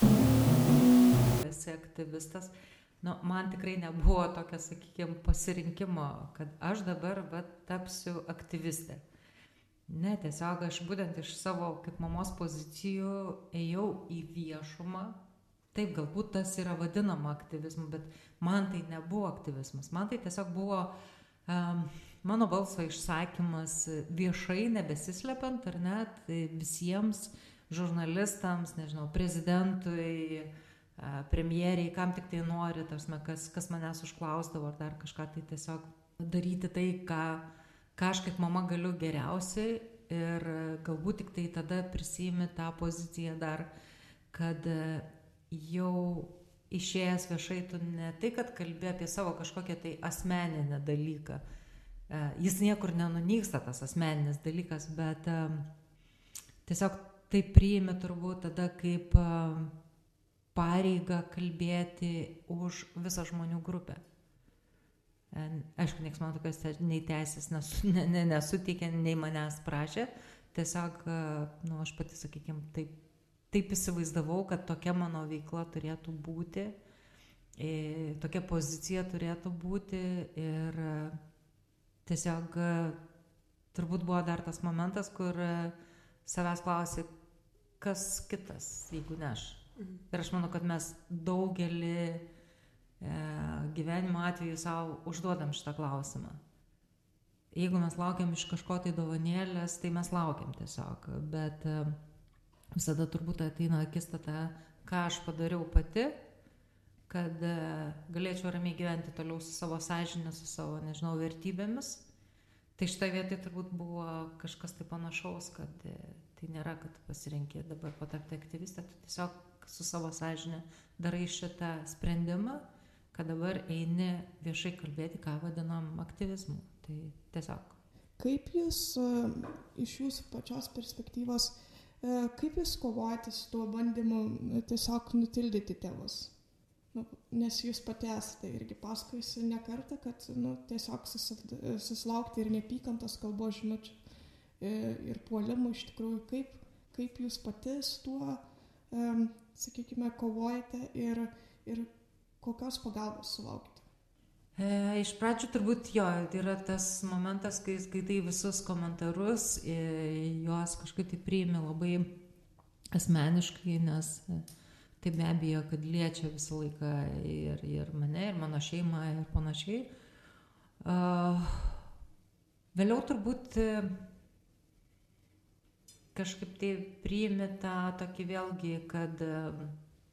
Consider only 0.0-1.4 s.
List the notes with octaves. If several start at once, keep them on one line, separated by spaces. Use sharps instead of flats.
C3 F3 G#3 A3
D#2 A#2 C4
B2 D#3 A#3
D3 F#3 A#3 B3
F#3 B3
A1 B2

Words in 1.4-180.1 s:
esi aktyvistas, uh, nu, man tikrai nebuvo tokio, sakykime, pasirinkimo, kad aš dabar va, tapsiu aktyvistė. Ne, tiesiog aš būtent iš savo kaip mamos pozicijų ėjau į viešumą. Taip, galbūt tas yra vadinama aktyvizmu, bet man tai nebuvo aktyvizmas. Man tai tiesiog buvo um, mano balso išsakymas viešai, nebesislepiant, ar net visiems žurnalistams, nežinau, prezidentui, premjeriai, kam tik tai nori, tarsime, kas, kas manęs užklausdavo ar dar kažką, tai tiesiog daryti tai, ką, ką aš kaip mama galiu geriausiai ir galbūt tik tai tada prisimi tą poziciją dar, kad jau išėjęs viešai tu ne tai, kad kalbė apie savo kažkokią tai asmeninę dalyką, jis niekur nenunyksta tas asmeninis dalykas, bet tiesiog tai priimi turbūt tada kaip pareigą kalbėti už visą žmonių grupę. Aišku, niekas man tokios nei teisės nesu, ne, ne, nesuteikė, nei manęs prašė. Tiesiog, nu, aš pati, sakykime, taip, taip įsivaizdavau, kad tokia mano veikla turėtų būti, tokia pozicija turėtų būti ir tiesiog turbūt buvo dar tas momentas, kur savęs klausė, kas kitas, jeigu ne aš. Mhm. Ir aš manau, kad mes daugelį e, gyvenimo atveju savo užduodam šitą klausimą. Jeigu mes laukiam iš kažko tai dovanėlės, tai mes laukiam tiesiog. Bet e, visada turbūt ateina akistata, ką aš padariau pati, kad e, galėčiau ramiai gyventi toliau su savo sąžinė, su savo, nežinau, vertybėmis. Tai šitoje vietoje turbūt buvo kažkas tai panašaus, kad e, tai nėra, kad pasirinkė dabar patapti aktyvistę, tu tiesiog su savo sąžinė darai šitą sprendimą, kad dabar eini viešai kalbėti, ką vadinam aktyvizmu. Tai tiesiog. Kaip jūs e, iš jūsų pačios perspektyvos, e, kaip jūs kovojate su tuo bandymu e, tiesiog nutildyti tėvus? Nu, nes jūs pati esate irgi pasakojusi ne kartą, kad nu, tiesiog susilaukti ir nepykantos kalbos žinučių ir puolimų iš tikrųjų, kaip, kaip jūs pati su tuo sakykime, kovojate ir, ir kokios pagalbos sulaukite? E, iš pradžių turbūt jo, tai yra tas momentas, kai skaitai visus komentarus, e, juos kažkaip tai priimi labai asmeniškai, nes e, tai be abejo, kad liečia visą laiką ir, ir mane, ir mano šeimą, ir panašiai. Uh, vėliau turbūt e, kažkaip tai priimi tą tokį vėlgi, kad